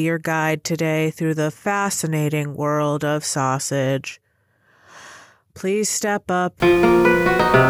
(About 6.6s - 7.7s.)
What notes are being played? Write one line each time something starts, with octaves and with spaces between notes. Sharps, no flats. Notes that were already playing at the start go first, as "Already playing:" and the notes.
F3
A#3
B4
F#4
D#4
C3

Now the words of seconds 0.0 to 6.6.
your guide today through the fascinating world of sausage. Please step up